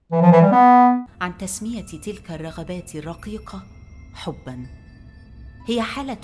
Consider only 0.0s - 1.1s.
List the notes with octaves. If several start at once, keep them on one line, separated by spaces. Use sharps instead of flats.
E3
F3
E3
G3
B3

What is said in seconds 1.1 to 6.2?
عن تسمية تلك الرغبات الرقيقة حبا. هي حالة